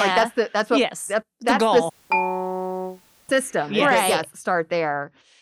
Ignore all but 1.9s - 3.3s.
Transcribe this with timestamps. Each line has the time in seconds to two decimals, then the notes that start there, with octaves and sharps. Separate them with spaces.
2.12 F#3 A5